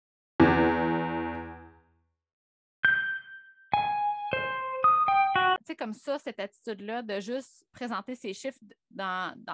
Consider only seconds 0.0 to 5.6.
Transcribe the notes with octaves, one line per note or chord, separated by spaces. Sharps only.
E2
G6
G#5
C5
D#6
G5
F#4